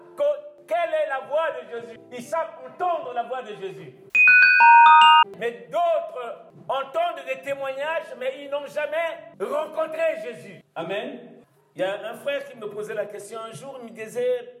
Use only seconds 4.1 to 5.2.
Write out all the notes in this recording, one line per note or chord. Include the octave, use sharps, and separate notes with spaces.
D#7
F#6
G6
A#5
D#6
F7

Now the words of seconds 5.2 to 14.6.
Mais d'autres entendent des témoignages, mais ils n'ont jamais rencontré Jésus. Amen. Il y a un frère qui me posait la question un jour, il me disait,